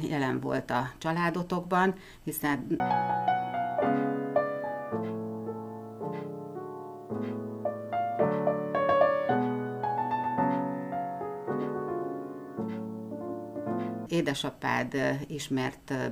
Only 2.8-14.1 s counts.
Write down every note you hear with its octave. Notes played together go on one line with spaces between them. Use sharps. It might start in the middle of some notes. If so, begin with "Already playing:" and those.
Already playing: B2 F#3 B3 F#5
G#5
G#5
F#5
F5
D5
C#3 G#3 B3 F5
D5
G#5
A2 F3 A3
A4
D3 F3 G#3
F#4
A2 G#3 B3
D5
F5
D3 F#3 A3 D5
D5
C#5
C#5
D5
B2 G#3 B3 F#5
G#5
A5
A5
A5
C#3 F#3 B3 A5
F5
G#4
D3 G#3 B3 F#4
D4
F#4
F4
C#4
A2 F#3 A3
D4
F4
D4
D4
A2 F3 B3 F4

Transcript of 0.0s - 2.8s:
jelen volt a családotokban, hiszen